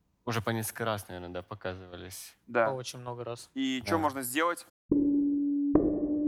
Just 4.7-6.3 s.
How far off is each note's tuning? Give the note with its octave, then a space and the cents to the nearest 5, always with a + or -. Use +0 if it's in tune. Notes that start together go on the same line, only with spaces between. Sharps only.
D4 -45
D4 +15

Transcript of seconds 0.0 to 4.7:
уже по несколько раз, наверное, да, показывались. Да. Очень много раз. И Да. что можно сделать?